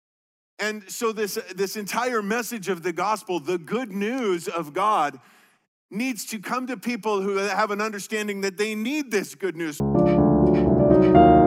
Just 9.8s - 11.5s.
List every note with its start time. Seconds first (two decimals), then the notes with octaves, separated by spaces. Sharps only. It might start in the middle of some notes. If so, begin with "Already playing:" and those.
Already playing: C#2
9.95 F3 D4 D5
10.18 D2
10.42 F#3
10.66 C2
10.79 D5
10.90 F#3 D#4 D#5
11.14 D#2 F4 F5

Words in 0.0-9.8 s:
And so, this, this entire message of the gospel, the good news of God, needs to come to people who have an understanding that they need this good news.